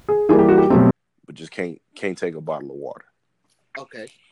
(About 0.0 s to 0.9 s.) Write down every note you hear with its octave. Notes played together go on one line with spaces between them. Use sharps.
G#4
E3 G3 A#3 G#4
G4
F#4
G4
B2 F#3 A3 C4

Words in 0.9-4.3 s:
but just can't can't take a bottle of water. Okay.